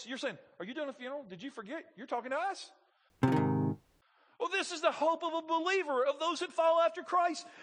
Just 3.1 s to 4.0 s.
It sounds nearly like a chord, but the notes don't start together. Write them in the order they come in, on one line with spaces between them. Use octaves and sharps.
C3 F3 D#3 G#2